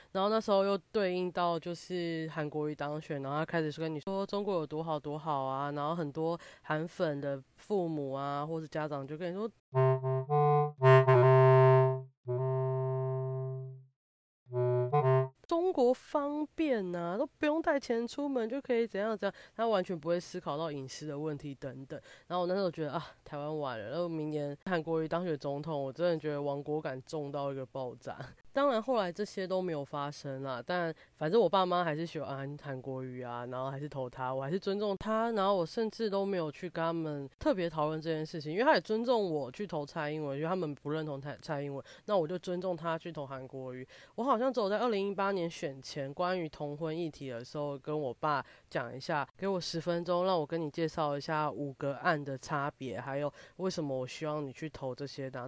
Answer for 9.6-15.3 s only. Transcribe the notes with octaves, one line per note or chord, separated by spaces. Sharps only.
C3
C3
D3
C3
C3
B2
C3
B2
C3
B2
D3
C3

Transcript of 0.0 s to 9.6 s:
然后那时候又对应到就是韩国瑜当选，然后他开始跟你说中国有多好多好啊，然后很多韩粉的父母啊或者家长就跟你说。